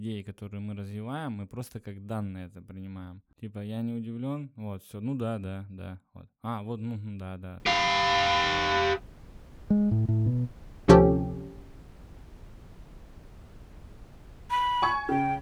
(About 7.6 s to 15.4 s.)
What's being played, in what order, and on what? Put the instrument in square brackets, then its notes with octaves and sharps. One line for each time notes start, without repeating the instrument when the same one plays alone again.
[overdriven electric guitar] G4 F5
[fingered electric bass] G#3
A2
A2
B2
[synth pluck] D2 C3 F3 C#4 G4 A4
[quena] B5
[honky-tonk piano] G#5 C#6 G#6
[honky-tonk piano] C#3 [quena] G5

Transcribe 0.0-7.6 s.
идеи, которую мы развиваем, мы просто как данные это принимаем. Типа, я не удивлен, вот, все, ну да, да, да, вот. А, вот, ну, да, да,